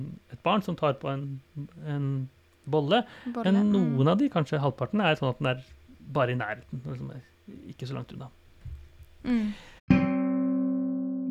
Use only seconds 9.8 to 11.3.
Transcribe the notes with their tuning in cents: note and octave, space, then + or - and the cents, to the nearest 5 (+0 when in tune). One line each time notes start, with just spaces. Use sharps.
F#3 +40 C4 +5